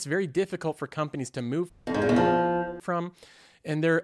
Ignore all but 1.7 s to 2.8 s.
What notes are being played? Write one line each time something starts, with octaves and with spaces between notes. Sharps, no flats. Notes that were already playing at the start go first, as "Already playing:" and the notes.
F2
G#2
A#2
E2
F3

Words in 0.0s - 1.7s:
very difficult for companies to move